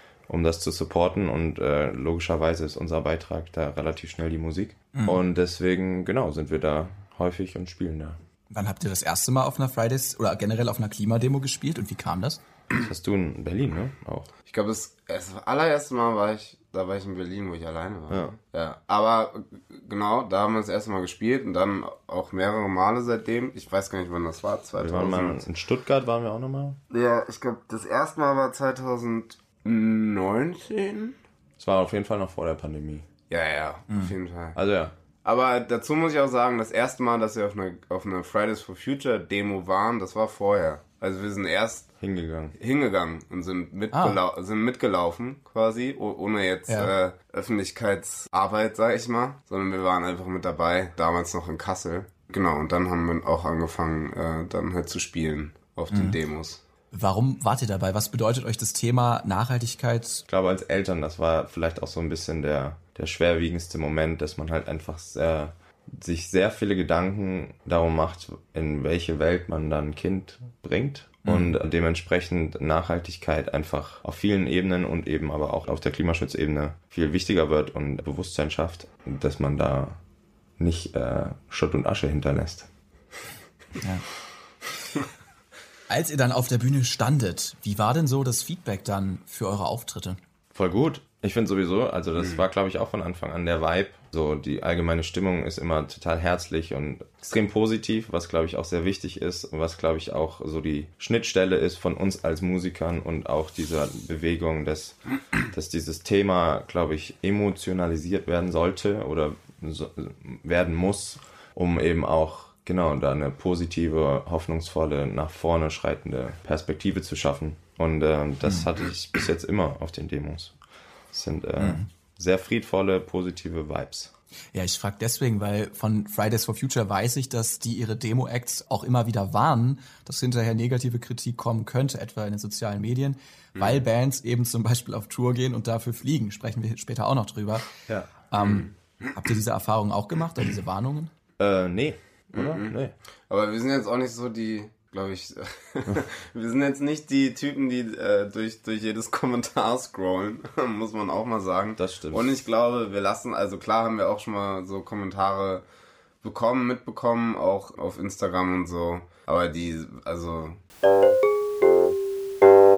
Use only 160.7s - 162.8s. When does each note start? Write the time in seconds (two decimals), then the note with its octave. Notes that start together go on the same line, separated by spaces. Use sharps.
160.83 G2 D5
161.03 C5
161.23 G#4
161.62 F2 G4
162.41 G2 G4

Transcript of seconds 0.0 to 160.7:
um das zu supporten. Und äh, logischerweise ist unser Beitrag da relativ schnell die Musik. Und deswegen, genau, sind wir da häufig und spielen da. Wann habt ihr das erste Mal auf einer Fridays oder generell auf einer Klimademo gespielt und wie kam das? Das hast du in Berlin, ne? Auch. Ich glaube, das, das allererste Mal war ich, da war ich in Berlin, wo ich alleine war. Ja. ja. Aber genau, da haben wir das erste Mal gespielt und dann auch mehrere Male seitdem. Ich weiß gar nicht, wann das war. Wir waren mal 2000. in Stuttgart, waren wir auch nochmal. Ja, ich glaube, das erste Mal war 2019. Es war auf jeden Fall noch vor der Pandemie. Ja, ja, auf jeden Fall. Also ja, Aber dazu muss ich auch sagen, das erste Mal, dass wir auf einer auf einer Fridays for Future Demo waren, das war vorher. Also wir sind erst hingegangen. hingegangen und sind, mitgelau sind mitgelaufen quasi, oh- ohne jetzt Ja. äh, Öffentlichkeitsarbeit, sag ich mal, sondern wir waren einfach mit dabei, damals noch in Kassel. Genau, und dann haben wir auch angefangen, äh, dann halt zu spielen auf den Demos. Warum wart ihr dabei? Was bedeutet euch das Thema Nachhaltigkeit? Ich glaube, als Eltern, das war vielleicht auch so ein bisschen der, der schwerwiegendste Moment, dass man halt einfach sehr, sich sehr viele Gedanken darum macht, in welche Welt man dann ein Kind bringt. Und dementsprechend Nachhaltigkeit einfach auf vielen Ebenen und eben aber auch auf der Klimaschutzebene viel wichtiger wird und Bewusstsein schafft, dass man da nicht äh, Schutt und Asche hinterlässt. Als ihr dann auf der Bühne standet, wie war denn so das Feedback dann für eure Auftritte? Voll gut. Ich finde sowieso, also das war, glaube ich, auch von Anfang an der Vibe. So, die allgemeine Stimmung ist immer total herzlich und extrem positiv, was, glaube ich, auch sehr wichtig ist und was, glaube ich, auch so die Schnittstelle ist von uns als Musikern und auch dieser Bewegung, dass, dass dieses Thema, glaube ich, emotionalisiert werden sollte oder so, werden muss, um eben auch genau da eine positive, hoffnungsvolle, nach vorne schreitende Perspektive zu schaffen. Und ähm, das hatte ich bis jetzt immer auf den Demos. Es sind äh, sehr friedvolle, positive Vibes. Ja, ich frage deswegen, weil von Fridays for Future weiß ich, dass die ihre Demo-Acts auch immer wieder warnen, dass hinterher negative Kritik kommen könnte, etwa in den sozialen Medien, weil Bands eben zum Beispiel auf Tour gehen und dafür fliegen. Sprechen wir später auch noch drüber. Ja. Ähm, habt ihr diese Erfahrung auch gemacht, oder diese Warnungen? Äh, nee, oder? Nee. Aber wir sind jetzt auch nicht so die, glaube ich, wir sind jetzt nicht die Typen, die äh, durch, durch jedes Kommentar scrollen, muss man auch mal sagen. Das stimmt. Und ich glaube, wir lassen, also klar haben wir auch schon mal so Kommentare bekommen, mitbekommen, auch auf Instagram und so. Aber die, also,